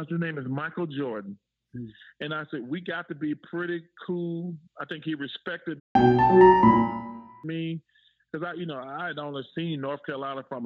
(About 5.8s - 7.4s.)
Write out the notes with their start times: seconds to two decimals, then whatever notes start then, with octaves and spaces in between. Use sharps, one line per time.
5.95 B2 G5
6.19 A5
6.30 F#3
6.41 A#5
6.63 A#2 B5